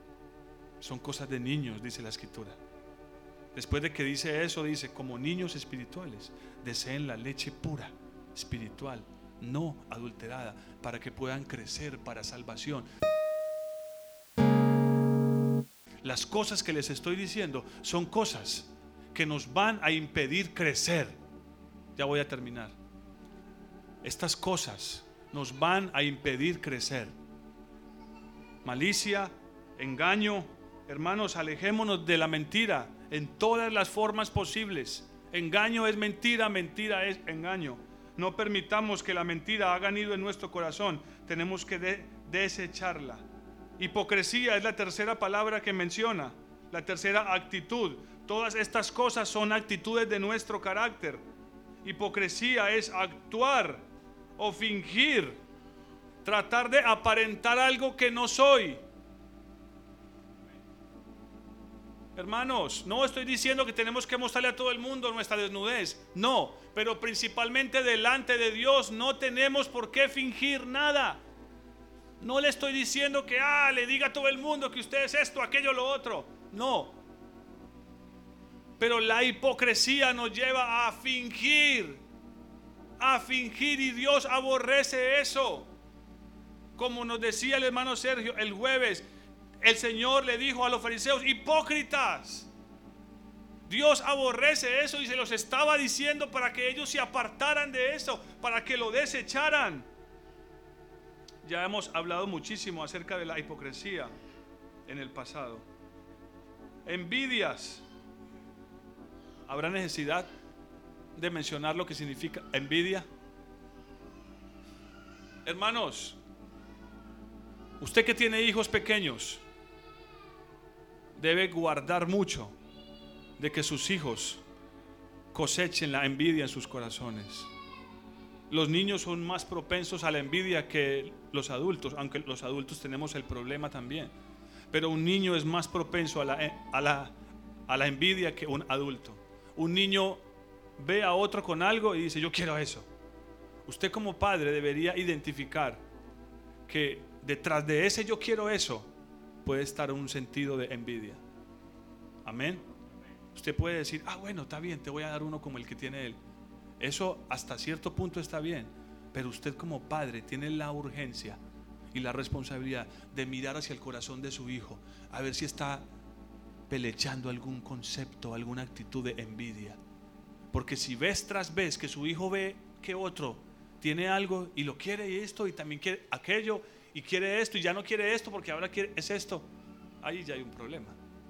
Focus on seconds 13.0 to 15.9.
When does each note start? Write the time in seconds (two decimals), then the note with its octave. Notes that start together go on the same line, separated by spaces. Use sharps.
13.02 D#5
14.38 C#3 G#3 A#3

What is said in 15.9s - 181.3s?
Las cosas que les estoy diciendo son cosas que nos van a impedir crecer. Ya voy a terminar. Estas cosas nos van a impedir crecer. Malicia, engaño, hermanos, alejémonos de la mentira en todas las formas posibles. Engaño es mentira, mentira es engaño. No permitamos que la mentira haga nido en nuestro corazón. Tenemos que desecharla. Hipocresía es la tercera palabra que menciona, la tercera actitud. Todas estas cosas son actitudes de nuestro carácter. Hipocresía es actuar o fingir, tratar de aparentar algo que no soy. Hermanos, no estoy diciendo que tenemos que mostrarle a todo el mundo nuestra desnudez, no, pero principalmente delante de Dios no tenemos por qué fingir nada. No le estoy diciendo que, ah, le diga a todo el mundo que usted es esto, aquello, lo otro. No. Pero la hipocresía nos lleva a fingir a fingir y Dios aborrece eso. Como nos decía el hermano Sergio el jueves, el Señor le dijo a los fariseos, hipócritas. Dios aborrece eso y se los estaba diciendo para que ellos se apartaran de eso, para que lo desecharan. Ya hemos hablado muchísimo acerca de la hipocresía en el pasado. Envidias. ¿Habrá necesidad de mencionar lo que significa envidia? Hermanos, usted que tiene hijos pequeños, debe guardar mucho de que sus hijos cosechen la envidia en sus corazones. Los niños son más propensos a la envidia que los adultos, aunque los adultos tenemos el problema también. Pero un niño es más propenso a la, a la, a la envidia que un adulto. un niño ve a otro con algo y dice, yo quiero eso. Usted como padre debería identificar que detrás de ese yo quiero eso puede estar un sentido de envidia. Amén. Usted puede decir, ah, bueno, está bien, te voy a dar uno como el que tiene él. Eso hasta cierto punto está bien, pero usted como padre tiene la urgencia y la responsabilidad de mirar hacia el corazón de su hijo, a ver si está pelechando algún concepto, alguna actitud de envidia. Porque si ves tras vez que su hijo ve que otro tiene algo y lo quiere y esto y también quiere aquello y quiere esto y ya no quiere esto porque ahora quiere es esto, ahí ya hay un problema.